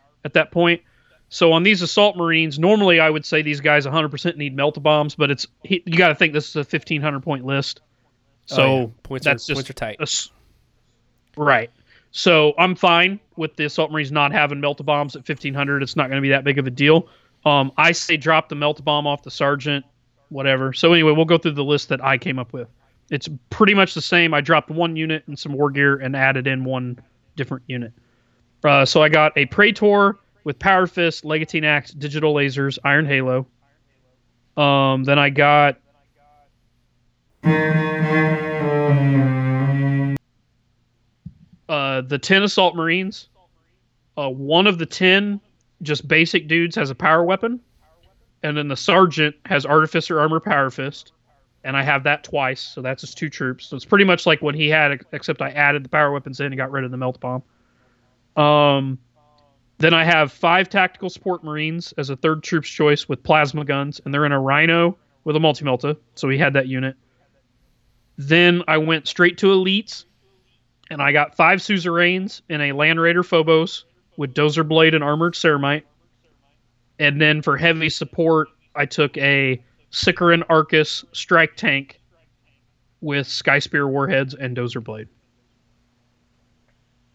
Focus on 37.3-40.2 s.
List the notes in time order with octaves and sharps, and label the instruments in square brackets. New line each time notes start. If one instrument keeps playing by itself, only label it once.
[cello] D#3
D#3
D#3
D#3
D3
C#3
C3
C#3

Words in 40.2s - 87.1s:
uh, the 10 Assault Marines. Uh, one of the 10 just basic dudes has a power weapon. And then the Sergeant has Artificer Armor Power Fist. And I have that twice, so that's just two troops. So it's pretty much like what he had, except I added the power weapons in and got rid of the melt bomb. Um, then I have five tactical support marines as a third troops choice with plasma guns, and they're in a Rhino with a multi melta. So we had that unit. Then I went straight to elites, and I got five suzerains in a Land Raider Phobos with Dozer Blade and Armored Ceramite. And then for heavy support, I took a Sicaran Arcus strike tank with Sky Spear warheads and Dozer Blade.